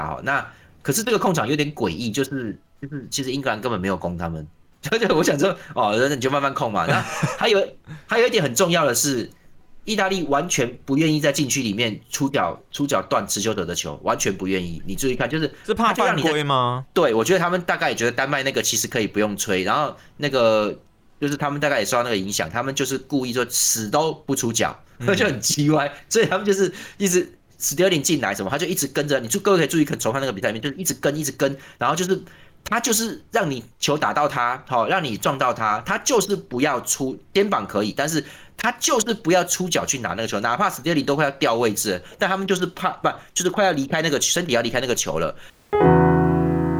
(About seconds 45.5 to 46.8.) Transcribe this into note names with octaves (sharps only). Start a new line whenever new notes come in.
G#4
E2 C#3 E3 F#4 B4